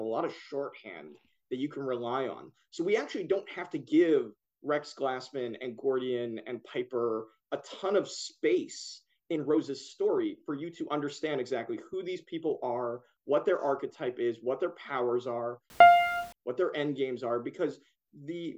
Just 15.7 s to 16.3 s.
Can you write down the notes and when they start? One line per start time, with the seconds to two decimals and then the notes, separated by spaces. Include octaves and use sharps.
15.80 F5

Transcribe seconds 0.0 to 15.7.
a lot of shorthand that you can rely on. So we actually don't have to give Rex Glassman and Gordian and Piper a ton of space in Rose's story for you to understand exactly who these people are, what their archetype is, what their powers are,